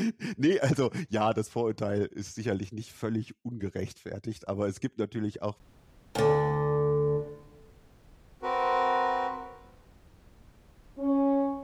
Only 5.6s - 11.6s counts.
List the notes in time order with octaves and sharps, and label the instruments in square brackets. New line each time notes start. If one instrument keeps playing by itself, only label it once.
[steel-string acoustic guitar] D2 D3
[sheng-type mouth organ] C4 F#4 A#4 B4
[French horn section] C#4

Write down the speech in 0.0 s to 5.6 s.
Nee, also ja, das Vorurteil ist sicherlich nicht völlig ungerechtfertigt, aber es gibt natürlich auch